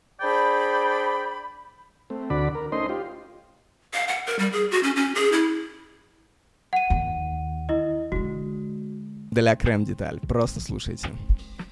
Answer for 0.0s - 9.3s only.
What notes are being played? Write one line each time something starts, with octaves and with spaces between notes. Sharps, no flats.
D4 G#4 C5 D5 G5 B5
A3 C4
D2 D3 F#4 D5 B5
A#4
A3 C#4 D#4 C5 D#5 C6
F4 G4
F5
F#5
A#4
G3
G#4
F#4
C#4
C#4
G#4
E4
F#5 D#7
D#2
E4 D#5
D3 G#3 F#4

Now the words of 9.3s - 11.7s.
для крем деталь. Просто слушайте.